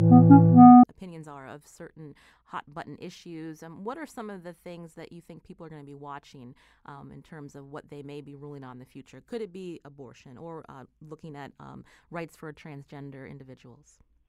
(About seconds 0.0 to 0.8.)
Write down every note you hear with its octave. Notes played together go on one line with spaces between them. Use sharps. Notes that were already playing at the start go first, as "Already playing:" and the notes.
Already playing: A2 E3
B3
C#4
B3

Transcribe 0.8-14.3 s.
opinions are of certain hot button issues. Um, what are some of the things that you think people are going to be watching um, in terms of what they may be ruling on in the future? Could it be abortion, or uh, looking at um, rights for transgender individuals?